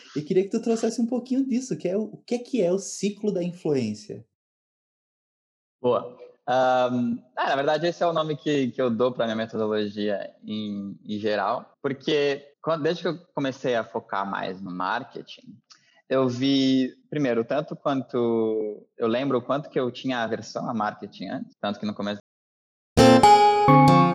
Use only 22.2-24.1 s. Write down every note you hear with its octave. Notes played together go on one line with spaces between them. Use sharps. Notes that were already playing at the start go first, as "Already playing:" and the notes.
A#2 C4 A4
G#4 G#5
D3 C4 C#6
F3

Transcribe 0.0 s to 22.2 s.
e queria que tu trouxesse um pouquinho disso, que é o, o que é que é o ciclo da influência. Boa. Um, ah, na verdade, esse é o nome que, que eu dou para minha metodologia em, em geral, porque quando, desde que eu comecei a focar mais no marketing, eu vi, primeiro, tanto quanto. Eu lembro o quanto que eu tinha aversão a marketing antes, tanto que no começo